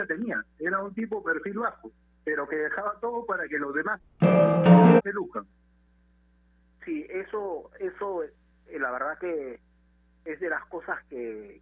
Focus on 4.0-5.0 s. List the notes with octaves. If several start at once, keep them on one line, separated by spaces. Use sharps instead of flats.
E3 C5 D5
D3 F3 F4 A4 A#5
A3 A#3 C4 A#4 C5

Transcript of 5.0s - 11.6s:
se luzcan. Sí, eso, eso, eh, la verdad que es de las cosas que,